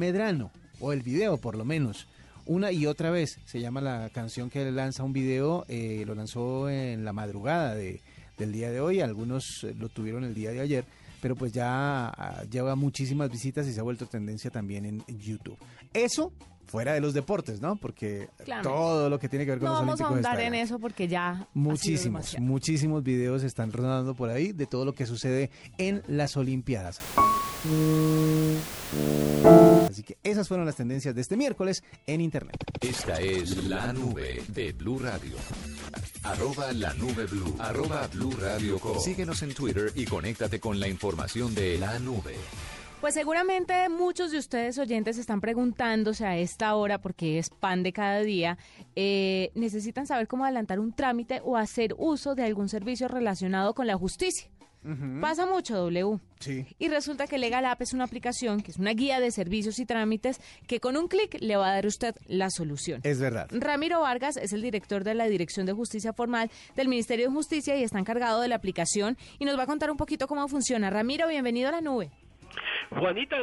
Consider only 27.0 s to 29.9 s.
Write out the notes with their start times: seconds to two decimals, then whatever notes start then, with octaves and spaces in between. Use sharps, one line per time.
27.18 C#6
27.65 D#3
28.93 D2
29.44 E3 F3 A4 E5 F5